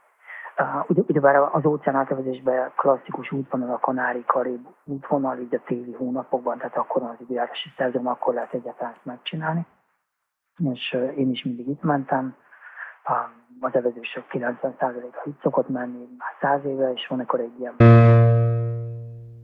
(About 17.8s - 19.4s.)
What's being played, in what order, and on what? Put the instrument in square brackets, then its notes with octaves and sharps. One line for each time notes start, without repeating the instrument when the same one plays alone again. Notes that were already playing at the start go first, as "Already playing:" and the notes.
Already playing: [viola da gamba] A#2